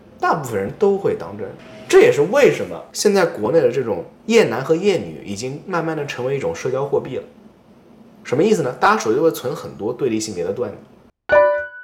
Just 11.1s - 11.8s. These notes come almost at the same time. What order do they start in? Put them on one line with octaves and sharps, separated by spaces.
F#6 D5 B5